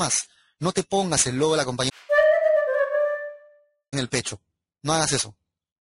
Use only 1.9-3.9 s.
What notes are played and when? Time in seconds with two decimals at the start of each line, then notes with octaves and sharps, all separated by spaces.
2.10 D5
2.18 D#5
2.31 E5
2.43 D#5
2.55 D5
2.67 C5
2.74 D5
2.79 C#5
2.91 D5